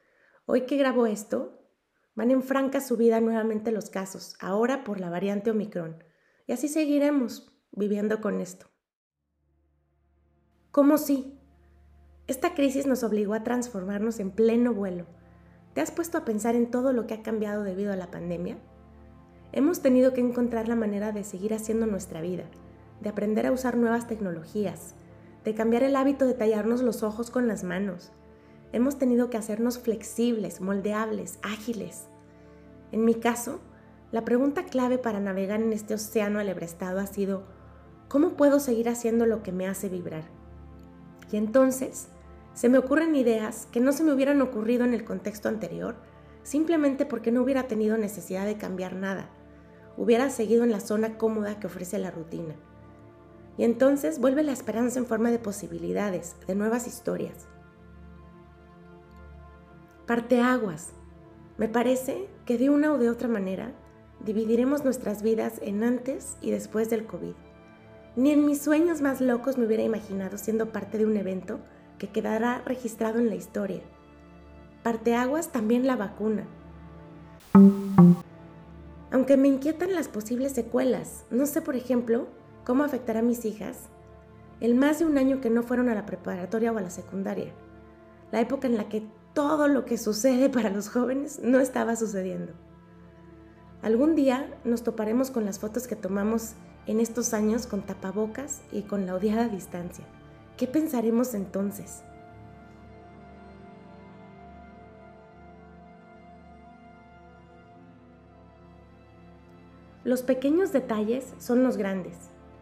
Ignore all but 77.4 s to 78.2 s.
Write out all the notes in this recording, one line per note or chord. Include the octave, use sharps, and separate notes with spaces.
G3
F3